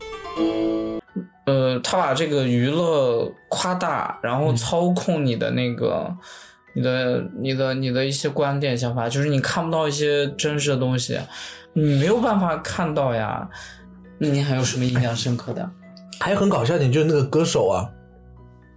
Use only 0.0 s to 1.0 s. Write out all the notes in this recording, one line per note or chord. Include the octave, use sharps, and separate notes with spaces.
A4
G4
F4
A2 E3 E4